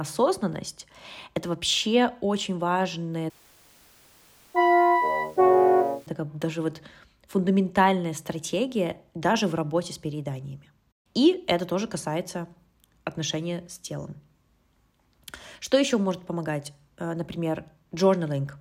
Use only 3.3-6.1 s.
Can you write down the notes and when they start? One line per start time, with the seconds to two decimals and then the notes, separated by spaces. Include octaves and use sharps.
4.56 F4 B5
5.02 D#2
5.37 A#2 C#3 F#4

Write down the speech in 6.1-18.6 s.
такая даже вот фундаментальная стратегия даже в работе с перееданиями. И это тоже касается отношения с телом. Что еще может помогать? Э, например, journaling,